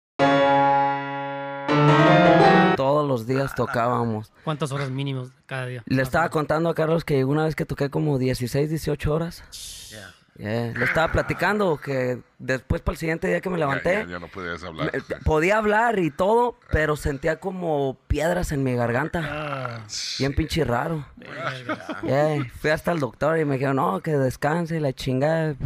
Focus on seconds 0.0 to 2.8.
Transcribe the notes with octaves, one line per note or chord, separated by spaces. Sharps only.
C#3 C#4
D3 D4
D#3 D#4
E4
F3 F4
E3 E4
G4
F#3 F#4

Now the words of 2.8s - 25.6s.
Todos los días tocábamos. ¿Cuántas horas mínimos cada día? Le estaba contando a Carlos que una vez que toqué como 16, 18 horas. Ya. Yeah, Le estaba platicando que después para el siguiente día que me levanté, ya, ya no podías hablar. me- podía hablar y todo, pero sentía como piedras en mi garganta. Ah, Bien pinche raro. Yeah, Fui hasta el doctor y me dijeron, no, que descanse y la chingada.